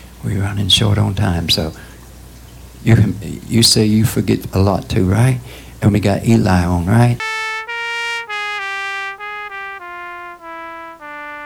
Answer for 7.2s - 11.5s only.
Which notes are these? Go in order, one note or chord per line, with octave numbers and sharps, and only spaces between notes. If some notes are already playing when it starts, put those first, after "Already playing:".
Already playing: A4
A#4
G#4
G4
G#4
G4
F4
E4
D4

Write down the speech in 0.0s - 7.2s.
We're running short on time, so you you say you forget a lot too, right? And we got Eli on, right?